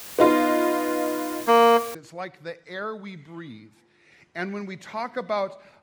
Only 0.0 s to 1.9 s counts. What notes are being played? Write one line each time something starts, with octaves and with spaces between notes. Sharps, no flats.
B3 D#4 F4
A#3